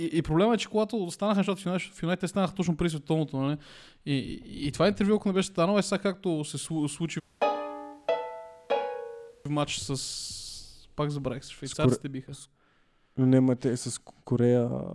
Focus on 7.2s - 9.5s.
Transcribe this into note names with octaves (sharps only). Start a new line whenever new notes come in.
D4 G#4 D5 G#5 B5
B4 E5 A5
A#4 B4 C#5 G#5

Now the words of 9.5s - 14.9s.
в матч с... Пак забравих, с швейцарците биха. Но не, ма те с Корея